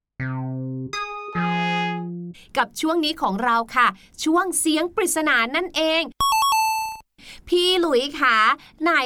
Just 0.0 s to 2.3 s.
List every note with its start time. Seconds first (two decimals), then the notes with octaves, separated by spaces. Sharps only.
0.20 C3
0.93 G#4 D#6
1.35 F3 G#4